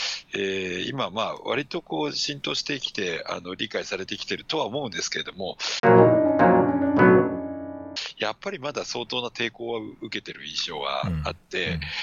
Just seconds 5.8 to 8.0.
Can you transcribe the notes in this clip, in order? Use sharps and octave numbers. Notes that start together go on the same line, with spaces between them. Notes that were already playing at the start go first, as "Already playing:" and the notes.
A#1 A#2 F#3 A#3
E4
D#4
D4
C#4
A#1 A#2 F#3 A#3 C#4
D4
C#4
D4
B1 A2 F#3 B3